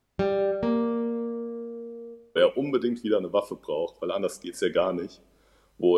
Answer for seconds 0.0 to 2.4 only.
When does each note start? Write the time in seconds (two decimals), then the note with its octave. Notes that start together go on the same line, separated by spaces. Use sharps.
0.19 G3
0.63 A#3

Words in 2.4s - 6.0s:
er unbedingt wieder eine Waffe braucht, weil anders geht's ja gar nicht. Wo